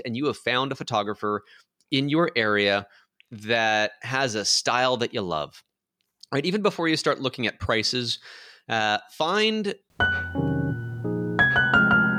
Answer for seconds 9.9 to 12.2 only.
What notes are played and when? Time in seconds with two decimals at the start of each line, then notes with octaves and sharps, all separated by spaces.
9.99 F2 F#6
10.35 C3 D#3 F#3 C#4
10.69 A#2
11.04 F3 A#3 D#4 G#4
11.39 C3 G#6
11.56 F#6
11.73 F3 G#3 C4 F6
11.91 F6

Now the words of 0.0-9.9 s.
and you have found a photographer in your area that has a style that you love right? Even before you start looking at prices, uh, find